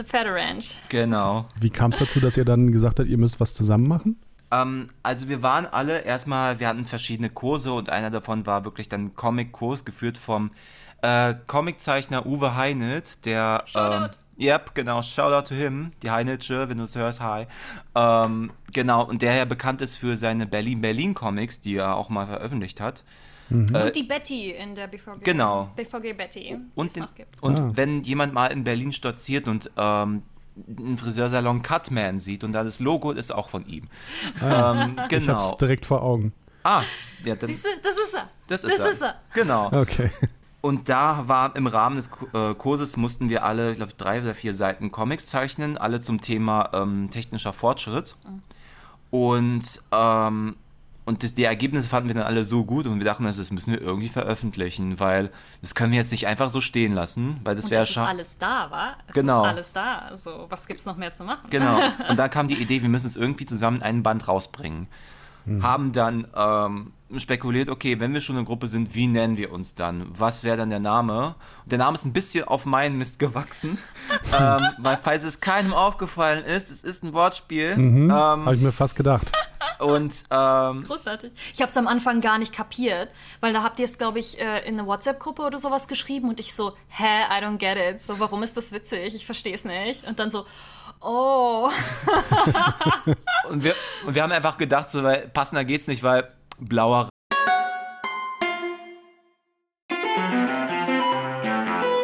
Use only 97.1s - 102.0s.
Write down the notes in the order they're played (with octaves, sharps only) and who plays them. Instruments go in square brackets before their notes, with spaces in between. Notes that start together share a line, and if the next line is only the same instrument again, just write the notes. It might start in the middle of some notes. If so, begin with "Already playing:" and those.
[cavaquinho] C#5
F#5
C6
F4
[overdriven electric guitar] F4
A4
F#3
B2
C3
F3
C4
B5
C3
A2
F2
B4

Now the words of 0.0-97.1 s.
Pferderanch. Genau. Wie kam es dazu, dass ihr dann gesagt habt, ihr müsst was zusammen machen? Ähm, also wir waren alle erstmal, wir hatten verschiedene Kurse und einer davon war wirklich dann Comic-Kurs, geführt vom äh, Comiczeichner Uwe Heinelt, der... Ähm, Yep, genau. Shoutout to him, die Heinelsche, wenn du es hörst, hi. Ähm, genau, und der ja bekannt ist für seine Berlin-Berlin-Comics, die er auch mal veröffentlicht hat. Mhm. Äh, und die Betty in der BVG. Genau. BVG Betty. Und, den, und ah. wenn jemand mal in Berlin stolziert und ähm, einen Friseursalon Cutman sieht und da das Logo ist auch von ihm. Ah, ähm, genau. Ich hab's direkt vor Augen. Ah, ja, dann, Siehste, das ist er. Das ist, das er. ist er. Genau. Okay. Und da war im Rahmen des äh, Kurses mussten wir alle, ich glaube, drei oder vier Seiten Comics zeichnen, alle zum Thema ähm, technischer Fortschritt. Mhm. Und ähm, und das, die Ergebnisse fanden wir dann alle so gut und wir dachten, das müssen wir irgendwie veröffentlichen, weil das können wir jetzt nicht einfach so stehen lassen, weil das wäre schade. alles da, war? Es genau. ist alles da. Also, was gibt es noch mehr zu machen? Genau. Und dann kam die Idee, wir müssen es irgendwie zusammen einen Band rausbringen. Mhm. Haben dann ähm, spekuliert, okay, wenn wir schon eine Gruppe sind, wie nennen wir uns dann? Was wäre dann der Name? Und der Name ist ein bisschen auf meinen Mist gewachsen, ähm, weil falls es keinem aufgefallen ist, es ist ein Wortspiel. Mhm, ähm, Habe ich mir fast gedacht. Und ähm, großartig. Ich habe es am Anfang gar nicht kapiert, weil da habt ihr es, glaube ich, äh, in eine WhatsApp-Gruppe oder sowas geschrieben und ich so, hä, I don't get it. So, warum ist das witzig? Ich verstehe es nicht. Und dann so, oh. und, wir, und wir haben einfach gedacht, so, weil passender geht's nicht, weil Blauer